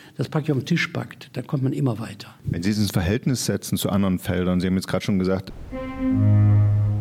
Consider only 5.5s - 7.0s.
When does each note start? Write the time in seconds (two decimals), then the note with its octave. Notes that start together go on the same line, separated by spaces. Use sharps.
5.72 C4
6.11 G#2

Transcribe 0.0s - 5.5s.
das praktisch auf den Tisch packt, dann kommt man immer weiter. Wenn Sie es ins Verhältnis setzen zu anderen Feldern, Sie haben jetzt gerade schon gesagt,